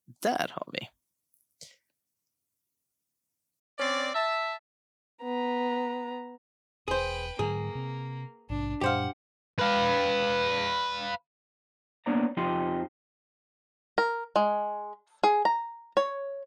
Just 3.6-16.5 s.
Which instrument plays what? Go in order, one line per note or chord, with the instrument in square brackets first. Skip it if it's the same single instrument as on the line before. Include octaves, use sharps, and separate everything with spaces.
[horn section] C4 C#4 D5
E5 A5
[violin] B3 A#5
[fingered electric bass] E1 [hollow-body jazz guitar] G#4 C5 [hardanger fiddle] B4 G5
[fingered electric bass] G#2 D3 F#3 [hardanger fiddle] A#3 [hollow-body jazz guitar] G#4
[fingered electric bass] C3 C4
[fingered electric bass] A#1 G#2 C3 [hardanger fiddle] D4
[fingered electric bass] F#2 A#2 G3 [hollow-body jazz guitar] G4 C5 F5 [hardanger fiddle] F#5
[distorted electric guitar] B4 F5
[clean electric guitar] A#3 B3 D4 C#5 D5 A#5
F2 F3 C4 D#4 G4 C6
[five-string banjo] A#4
G#3
G#4
A#5
C#5